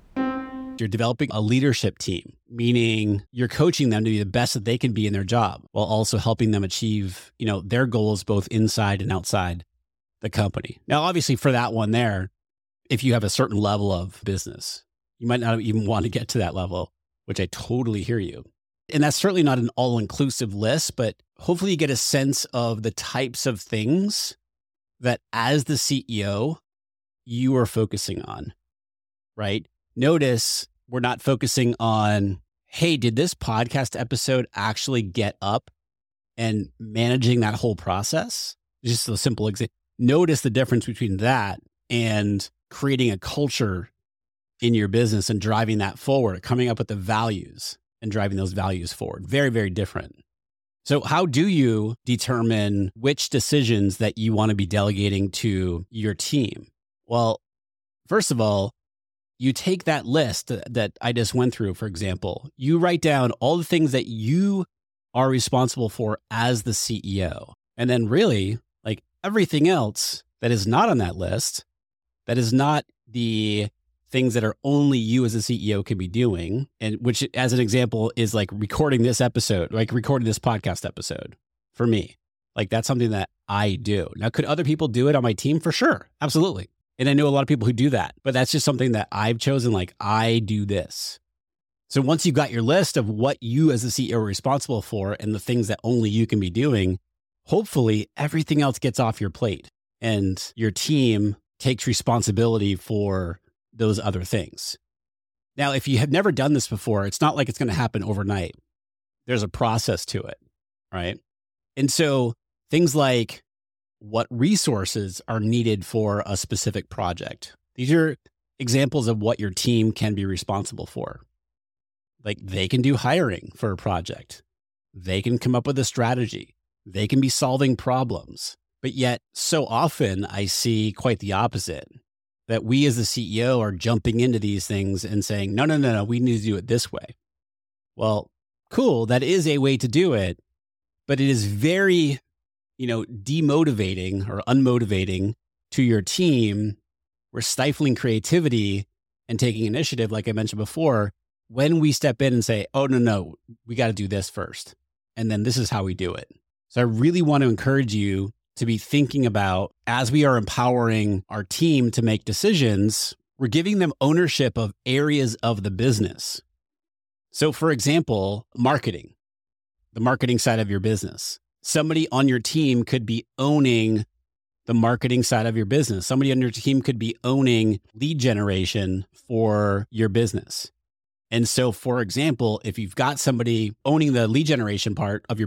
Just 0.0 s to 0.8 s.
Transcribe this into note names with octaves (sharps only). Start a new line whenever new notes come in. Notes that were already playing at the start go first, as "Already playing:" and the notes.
C4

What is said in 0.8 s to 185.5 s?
You're developing a leadership team, meaning you're coaching them to be the best that they can be in their job while also helping them achieve, you know, their goals both inside and outside the company. Now, obviously for that one there, if you have a certain level of business, You might not even want to get to that level, which I totally hear you. And that's certainly not an all inclusive list, but hopefully you get a sense of the types of things that as the CEO, you are focusing on, right? Notice we're not focusing on, hey, did this podcast episode actually get up and managing that whole process? Just a simple example. Notice the difference between that and creating a culture in your business and driving that forward, coming up with the values and driving those values forward. Very, very different. So, how do you determine which decisions that you want to be delegating to your team? Well, first of all, you take that list that I just went through, for example, you write down all the things that you are responsible for as the CEO. And then, really, like everything else that is not on that list, that is not the things that are only you as a CEO can be doing. And which, as an example, is like recording this episode, like recording this podcast episode for me. Like that's something that I do. Now, could other people do it on my team? For sure. Absolutely. And I know a lot of people who do that, but that's just something that I've chosen. Like I do this. So once you've got your list of what you as a CEO are responsible for and the things that only you can be doing, hopefully everything else gets off your plate and your team takes responsibility for those other things. Now, if you have never done this before, it's not like it's going to happen overnight. There's a process to it, right? And so things like what resources are needed for a specific project. These are examples of what your team can be responsible for. Like they can do hiring for a project. They can come up with a strategy. They can be solving problems. But yet, so often I see quite the opposite that we as the CEO are jumping into these things and saying, no, no, no, no, we need to do it this way. Well, cool. That is a way to do it, but it is very, you know, demotivating or unmotivating to your team. We're stifling creativity and taking initiative, like I mentioned before, when we step in and say, oh, no, no, we got to do this first. And then this is how we do it. So I really want to encourage you to be thinking about as we are empowering our team to make decisions, we're giving them ownership of areas of the business. So, for example, marketing, the marketing side of your business. Somebody on your team could be owning the marketing side of your business. Somebody on your team could be owning lead generation for your business. And so, for example, if you've got somebody owning the lead generation part of your